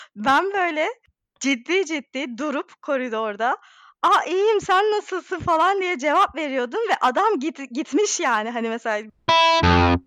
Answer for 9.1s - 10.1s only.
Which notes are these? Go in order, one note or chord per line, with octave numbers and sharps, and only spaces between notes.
E4
F2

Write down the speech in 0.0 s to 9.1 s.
Ben böyle ciddi ciddi durup koridorda aa iyiyim sen nasılsın falan diye cevap veriyordum ve adam git, gitmiş yani hani mesela